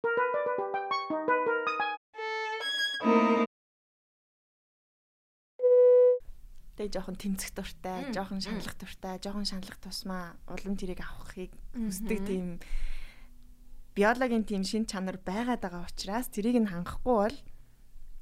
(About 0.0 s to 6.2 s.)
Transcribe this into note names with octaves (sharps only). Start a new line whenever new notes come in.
A#4
B4
D5
B4
G4
G5
C#6
D#4
B4
A#4
D#6
G#5
A4
G#6
A3 A#3 C4 D#4 E4 A#4
B4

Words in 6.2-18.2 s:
тэг жоохон тэмцэх дуртай, жоохон шаналлах дуртай, жоохон шаналлах тусмаа улам тэрийг авахыг хүсдэг тийм биологийн тийм шин чанар байгаад байгаа учраас тэрийг нь хангахгүй бол